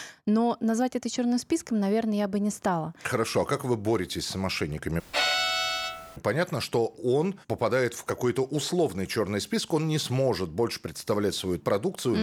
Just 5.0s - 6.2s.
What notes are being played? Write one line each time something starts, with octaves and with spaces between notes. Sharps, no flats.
E5 F#5